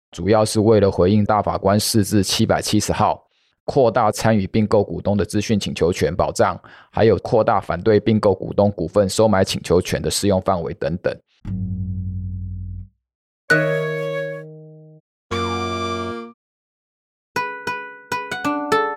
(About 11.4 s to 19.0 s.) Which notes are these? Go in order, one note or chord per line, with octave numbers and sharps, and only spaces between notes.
G#1 F#2
D#3 C#5 D#5 E5 F#6
F#2 A#2 A#3 D6
B4
B4
B4
F#5
D4
A4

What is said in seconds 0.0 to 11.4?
主要是为了回应大法官释字七百七十号，扩大参与并购股东的资讯请求权保障，还有扩大反对并购股东股份收买请求权的适用范围等等。